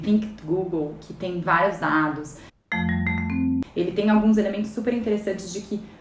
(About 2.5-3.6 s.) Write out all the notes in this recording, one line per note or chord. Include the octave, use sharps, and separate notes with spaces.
F2 F3 A3
G3
A3
A3
C4